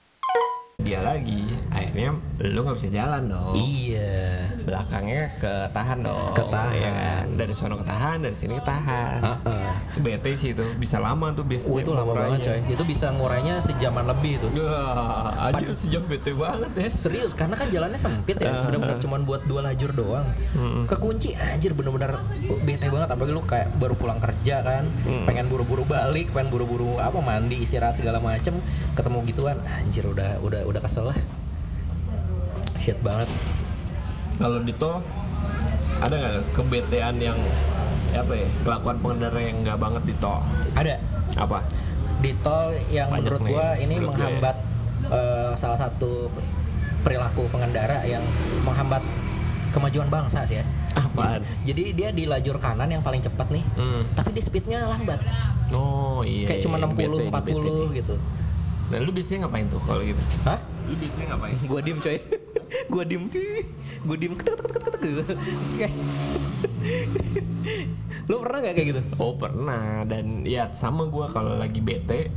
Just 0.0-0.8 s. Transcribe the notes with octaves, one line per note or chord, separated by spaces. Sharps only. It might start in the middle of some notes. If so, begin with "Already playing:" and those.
C6
F#5
A#4
B5